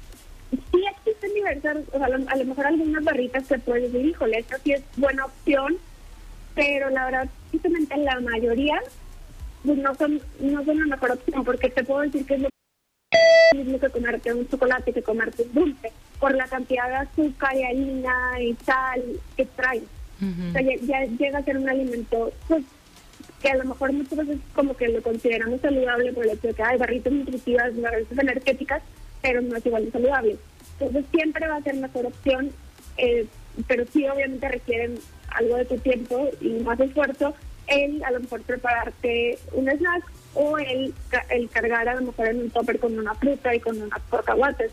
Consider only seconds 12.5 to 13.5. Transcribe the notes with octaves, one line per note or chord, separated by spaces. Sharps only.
E5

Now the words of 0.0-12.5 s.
Sí existen diversas, o sea, a lo mejor algunas barritas que puedes decir, híjole, esta sí es buena opción, pero la verdad, simplemente la mayoría pues no son no son la mejor opción, porque te puedo decir que es lo